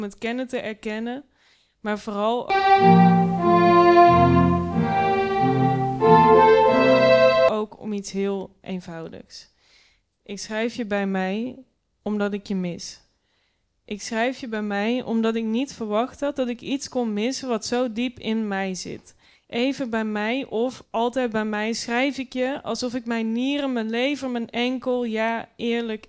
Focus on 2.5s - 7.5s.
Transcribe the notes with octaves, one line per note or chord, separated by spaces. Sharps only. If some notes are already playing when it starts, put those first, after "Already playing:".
Already playing: G4
A2 F3 A#3
A2 F3 A3 F4
F2 C3 F3 A#3
A2 E3 A#3 G4
C3 E3 A3
E2 E3 A#3 F4 A4
A4 C5
C3 G3 A#3 C5 E5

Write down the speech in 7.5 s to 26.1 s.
ook om iets heel eenvoudigs. Ik schrijf je bij mij omdat ik je mis. Ik schrijf je bij mij omdat ik niet verwacht had dat ik iets kon missen wat zo diep in mij zit. Even bij mij of altijd bij mij schrijf ik je alsof ik mijn nieren, mijn lever, mijn enkel, ja eerlijk,